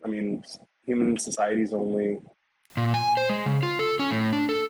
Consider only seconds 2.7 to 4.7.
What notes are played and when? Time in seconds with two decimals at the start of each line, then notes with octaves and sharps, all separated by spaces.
2.77 A#2
2.94 G#5
3.17 C5
3.29 G#3
3.46 C#3
3.63 F4
3.79 A4
3.99 C#4
4.11 A2
4.33 D4
4.49 A4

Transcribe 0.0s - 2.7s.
I mean, human society is only,